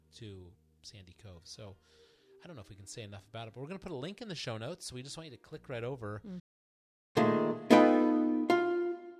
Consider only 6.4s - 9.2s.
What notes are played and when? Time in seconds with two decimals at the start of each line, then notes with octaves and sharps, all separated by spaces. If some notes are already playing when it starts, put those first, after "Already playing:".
7.17 A#2 D#3 G#3 A3
7.70 B3 D#4 F4 A4 B4 G5
8.50 F4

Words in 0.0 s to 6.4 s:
To Sandy Cove. So I don't know if we can say enough about it, but we're going to put a link in the show notes. So we just want you to click right over